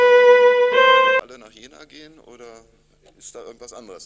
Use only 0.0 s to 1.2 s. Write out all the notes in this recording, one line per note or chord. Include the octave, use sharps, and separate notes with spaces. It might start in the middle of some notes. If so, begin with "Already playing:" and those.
Already playing: B4
C5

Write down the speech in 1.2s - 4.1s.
alle nach Jena gehen oder ist da irgendwas anderes